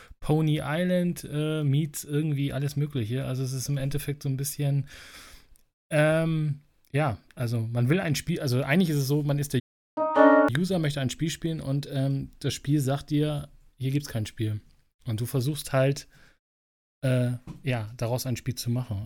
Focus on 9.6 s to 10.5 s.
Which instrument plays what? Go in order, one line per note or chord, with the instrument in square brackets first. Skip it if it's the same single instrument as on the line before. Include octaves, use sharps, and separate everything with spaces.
[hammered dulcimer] D#4
[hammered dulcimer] C#4 D4 A4 [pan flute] D#5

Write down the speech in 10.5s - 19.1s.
User, möchte ein Spiel spielen und ähm, das Spiel sagt dir, hier gibt es kein Spiel. Und du versuchst halt, äh, ja, daraus ein Spiel zu machen.